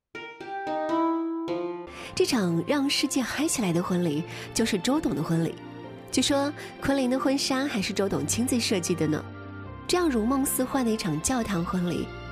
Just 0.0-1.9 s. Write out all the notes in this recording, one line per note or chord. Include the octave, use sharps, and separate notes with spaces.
A#4
G4
D#4
E4
F3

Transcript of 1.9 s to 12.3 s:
这场让世界嗨起来的婚礼就是周董的婚礼。据说昆凌的婚纱还是周董亲自设计的呢。这样如梦似幻的一场教堂婚礼，